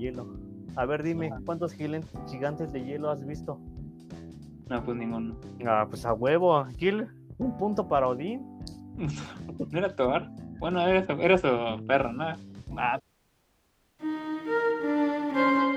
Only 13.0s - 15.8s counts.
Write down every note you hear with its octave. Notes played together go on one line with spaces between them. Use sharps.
D#4
A#4
D4
C#4 C5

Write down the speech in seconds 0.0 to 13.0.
hielo. A ver, dime, ¿cuántos gigantes de hielo has visto? No, pues ninguno. Ah, pues a huevo, Gil. Un punto para Odín. ¿No era Thor? Bueno, era su, era su perro, ¿no? Ah,